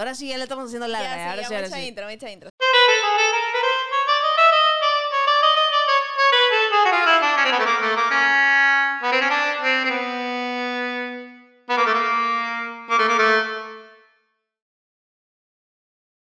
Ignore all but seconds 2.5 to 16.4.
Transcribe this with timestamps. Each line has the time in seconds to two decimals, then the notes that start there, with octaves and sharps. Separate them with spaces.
2.61 C5
2.73 B4
2.88 A4
3.03 G#4
3.18 A4
3.33 A#4
3.54 B4
3.63 C5
3.92 C#5
4.08 D5
4.23 D#5
4.38 E5
4.52 D#5
4.82 D5
5.13 C#5
5.27 D5
5.43 D#5
5.57 D#5
5.72 D5
5.88 C#5
6.18 C#5
6.32 B4
6.51 A4
6.72 G#4
6.85 F#4
6.92 F4
7.06 E4
7.22 D4
7.37 C#4
7.45 C4
7.52 B3
7.59 A3
7.66 A#3
7.81 A3
7.96 A#3
8.11 C#4
9.03 B3
9.12 C4
9.21 C#4
9.30 D4
9.61 C4
9.85 C4
9.90 B3
11.70 B3
11.77 A#3
11.86 A3
11.94 A#3
12.90 A#3
12.99 A3
13.08 A#3
13.19 A3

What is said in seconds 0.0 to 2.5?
Ahora sí, ya la estamos haciendo larga. Ya, sí, ahora ya, sí, ahora mucha sí. intro, mucha intro.